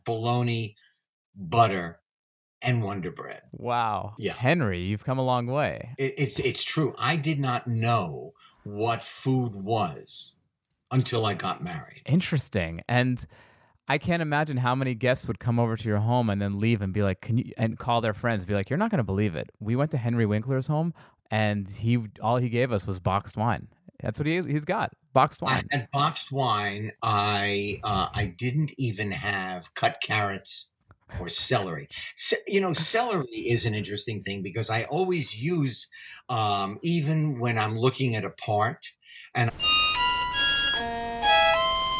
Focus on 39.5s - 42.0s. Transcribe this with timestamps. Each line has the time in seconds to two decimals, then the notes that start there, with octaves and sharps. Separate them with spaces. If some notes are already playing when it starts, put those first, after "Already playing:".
39.62 D#6 F7
39.98 B5 F6
40.34 F6 G#6
40.77 A#3
41.24 E5 G#5
41.57 C6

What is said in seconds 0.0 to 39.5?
bologna, butter, and Wonder Bread. Wow. Yeah. Henry, you've come a long way. It, it's it's true. I did not know what food was until I got married. Interesting. And I can't imagine how many guests would come over to your home and then leave and be like, "Can you?" and call their friends, be like, "You're not going to believe it. We went to Henry Winkler's home, and he all he gave us was boxed wine. That's what he he's got, boxed I wine. had boxed wine. I uh, I didn't even have cut carrots or celery. Ce- you know, celery is an interesting thing because I always use, um, even when I'm looking at a part, and